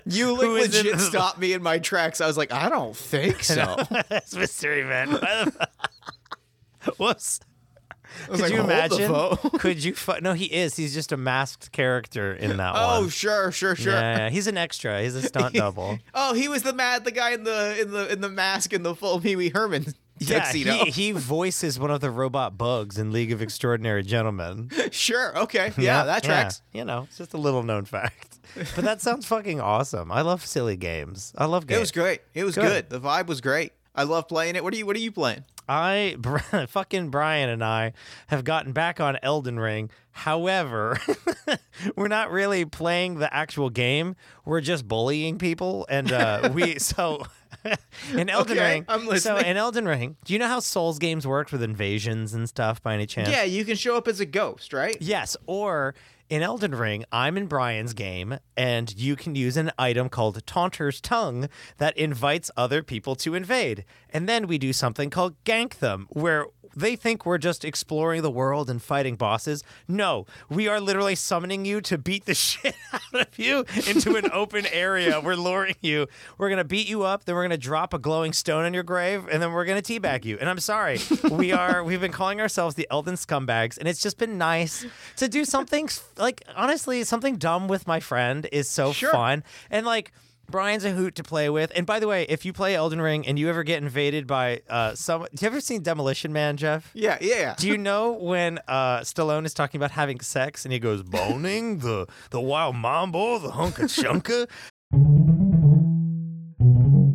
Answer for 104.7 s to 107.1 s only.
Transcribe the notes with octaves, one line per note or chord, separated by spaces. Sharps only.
C#3
D3
E3
E3
G3
E3
D3
E3
B2
B2
C#3
F#3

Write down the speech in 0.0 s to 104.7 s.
You like who is in legit stopped me in my tracks. I was like, I don't think so. That's Mystery Man. Whoops. Could like, you "Hold the imagine? Could you? Fu- no, he is. He's just a masked character in that oh, one. sure, sure, sure. Yeah, yeah, he's an extra. He's a stunt double. Oh, he was the mad, the guy in the in the in the mask in the full Pee Wee Herman Yeah, tuxedo. he, he voices one of the robot bugs in League of Extraordinary Gentlemen. sure, okay, yeah, that tracks. You know, it's just a little known fact. But that sounds fucking awesome. I love silly games. I love games. It was great. It was Good. good. The vibe was great. I love playing it. What are you What are you playing? I, fucking Brian and I have gotten back on Elden Ring. However, we're not really playing the actual game. We're just bullying people. And uh, we, so in Elden Okay, Ring, I'm listening. so in Elden Ring, do you know how Souls games worked with invasions and stuff by any chance? Yeah, you can show up as a ghost, right? Yes, or in Elden Ring, I'm in Brian's game, and you can use an item called Taunter's Tongue that invites other people to invade. And then we do something called Gank Them, where they think we're just exploring the world and fighting bosses. No, we are literally summoning you to beat the shit out of you into an open area. We're luring you. We're going to beat you up, then we're going to drop a glowing stone on your grave, and then we're going to teabag you. And I'm sorry, we are, we've been calling ourselves the Elden Scumbags, and it's just been nice to do something, like, honestly, something dumb with my friend is so Sure. fun. And, like, Brian's a hoot to play with. And by the way, if you play Elden Ring and you ever get invaded by uh, someone, do you ever seen Demolition Man, Jeff? Yeah, yeah, yeah. Do you know when uh, Stallone is talking about having sex and he goes boning the the wild mambo, the hunka chunka?